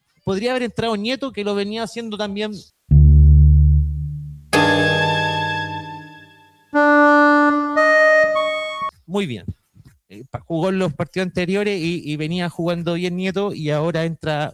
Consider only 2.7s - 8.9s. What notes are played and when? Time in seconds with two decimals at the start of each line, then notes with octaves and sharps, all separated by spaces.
2.91 D2
4.53 G2 D#3 G#4 A5 G#6
6.74 D4
7.76 D#5
8.35 C#6